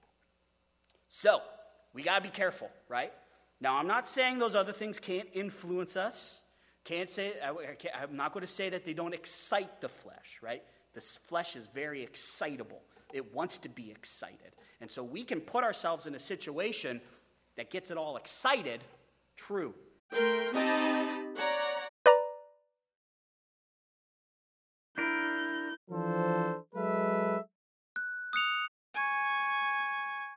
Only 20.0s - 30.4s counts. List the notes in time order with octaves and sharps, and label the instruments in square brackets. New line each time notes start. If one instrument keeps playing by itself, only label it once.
[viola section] A3 A#4 G5 C6
C4 D#4 G4 D#5 A5 B5
C#5 D5 F#5 A#5
[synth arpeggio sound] B4 D5 A#5
[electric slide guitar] D4 A#4 [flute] E4 [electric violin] G6
[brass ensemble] E3 F3 D4 A4 C5
F#3 G#3 A4 B4 E5
[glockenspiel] F#6
D#6 F#6 C#7 F7
[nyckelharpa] G#5 C#6